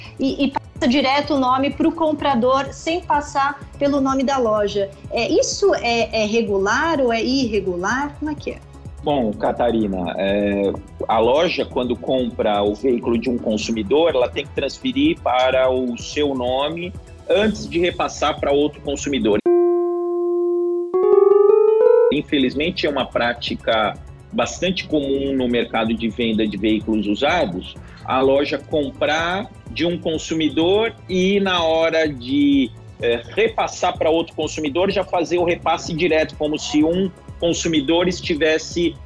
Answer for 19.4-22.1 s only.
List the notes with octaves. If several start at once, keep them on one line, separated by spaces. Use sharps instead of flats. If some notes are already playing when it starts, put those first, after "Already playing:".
F4
F#4
G#4
G4
G#4
A4
A4
B4
A#4